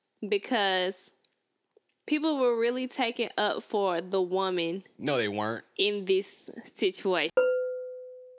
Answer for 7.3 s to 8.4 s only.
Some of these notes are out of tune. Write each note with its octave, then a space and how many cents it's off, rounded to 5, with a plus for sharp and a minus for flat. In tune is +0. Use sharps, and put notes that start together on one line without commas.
B4 +40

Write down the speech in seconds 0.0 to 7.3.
because people were really taken up for the woman No, they weren't. in this situation.